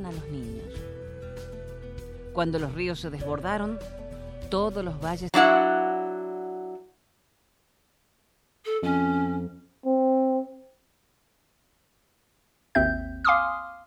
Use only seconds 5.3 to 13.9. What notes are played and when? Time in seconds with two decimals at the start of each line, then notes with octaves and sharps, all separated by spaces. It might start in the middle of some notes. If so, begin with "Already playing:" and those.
5.34 F#3 D4 E4 F#5
8.64 A4
8.83 F2 C#4
9.86 C4
12.75 G#1 D#2 C4 E5 G6
13.24 F5 G#5 C6 D6 D#6 F6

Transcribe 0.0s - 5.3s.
a los niños. Cuando los ríos se desbordaron, todos los valles